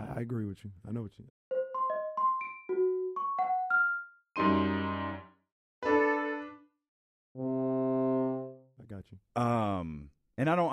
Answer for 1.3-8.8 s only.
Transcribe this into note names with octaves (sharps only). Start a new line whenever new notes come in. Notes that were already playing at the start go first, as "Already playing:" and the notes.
C5
C6
D#5
C6
D7
F#4
C#6
F#5
F6
F#2 G3 D#4 C6 D#7
D4 A4 B4
C3